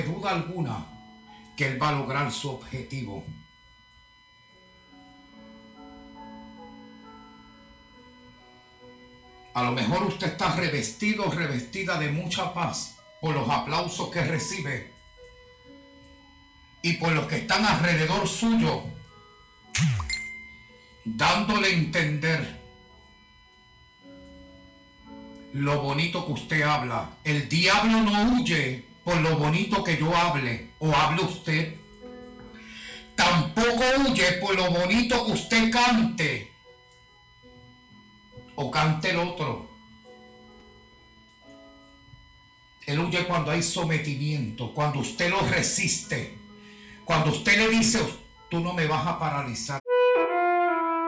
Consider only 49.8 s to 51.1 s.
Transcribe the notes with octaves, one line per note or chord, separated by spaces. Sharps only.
B4
E4
F4
E4